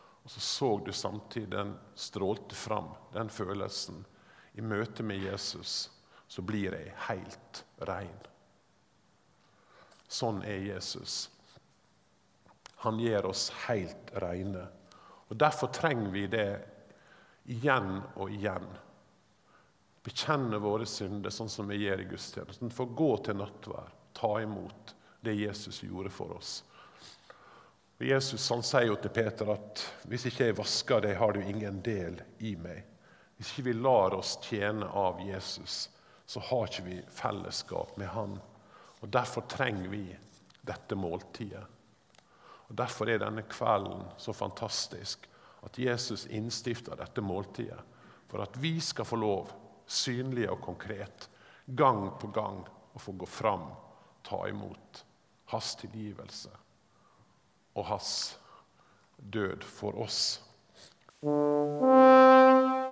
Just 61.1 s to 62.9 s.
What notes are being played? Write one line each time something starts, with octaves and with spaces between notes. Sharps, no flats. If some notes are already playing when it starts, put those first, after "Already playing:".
D3
C4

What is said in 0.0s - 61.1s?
Og så så du samtidig den strålte fram, den følelsen. I møte med Jesus så blir jeg helt rein. Sånn er Jesus. Han gjør oss helt rene. Og Derfor trenger vi det igjen og igjen. Bekjenne våre synder, sånn som vi gjør i gudstjenesten. Få gå til nattvær, ta imot det Jesus gjorde for oss. Og Jesus han sier jo til Peter at hvis ikke jeg vasker deg, har du ingen del i meg. Hvis ikke vi lar oss tjene av Jesus, så har ikke vi fellesskap med Han. Og Derfor trenger vi dette måltidet. Og Derfor er denne kvelden så fantastisk. At Jesus innstifter dette måltidet. For at vi skal få lov, synlig og konkret, gang på gang, å få gå fram, ta imot hans tilgivelse og hans død for oss.